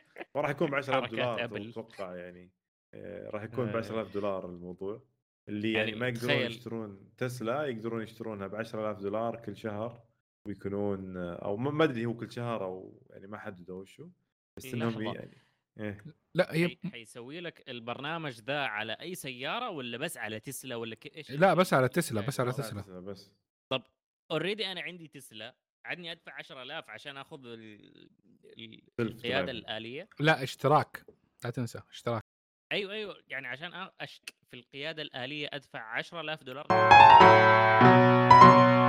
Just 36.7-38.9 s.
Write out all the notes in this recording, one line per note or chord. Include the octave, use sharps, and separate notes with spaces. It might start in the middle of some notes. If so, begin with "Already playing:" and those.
Already playing: A2 F#3 C6
G#5
A5
A#5
A2 F#3 B5
B2 F#3
B5
B2 F#3 C6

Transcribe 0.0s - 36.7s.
وراح يكون ب 10000 حركات دولار. أتوقع يعني. آه، راح يكون ب آه. 10000 دولار الموضوع. اللي يعني, يعني ما يقدرون تخيل- يشترون تسلا يقدرون يشترونها ب 10000 دولار كل شهر. ويكونون أو ما ما أدري هو كل شهر أو يعني ما حددوا وشو. بس إنهم. يعني إيه. لا هي حي- حيسوي لك البرنامج ذا على أي سيارة ولا بس على تسلا ولا ك... إيش؟ لا بس على تسلا بس على لا، تسلا بس. already أنا عندي تسلا عدني أدفع 10000 عشان آخذ ال- القيادة. الآلية. لا اشتراك. لا تنسى اشتراك. أيوه أيوه يعني عشان آخذ في القيادة الآلية أدفع 10000 دولار.